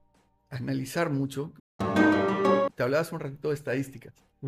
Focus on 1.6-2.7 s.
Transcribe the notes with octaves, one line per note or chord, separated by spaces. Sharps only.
G2
G2 D#4 D#5
G3
G3
C#4 C#5